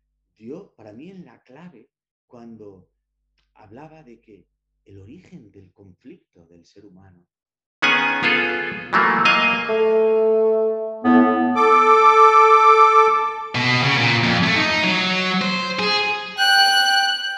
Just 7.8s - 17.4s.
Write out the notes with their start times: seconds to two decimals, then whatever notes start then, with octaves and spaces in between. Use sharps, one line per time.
7.82 D#3 B3 C#4 G#4 F#5 G#5
8.23 B3 F4 G#4 A4
8.93 E3 F#3 A3 A#3
9.25 A#3 D#5 F5 G#5
9.69 A3
11.05 A2 B3
11.56 A4 D6
13.55 B2
13.83 C#3
13.98 A#2
14.24 F2
14.44 A3
14.56 D#4
14.84 F#3
15.42 C5
15.79 G#4
16.39 G5 F#6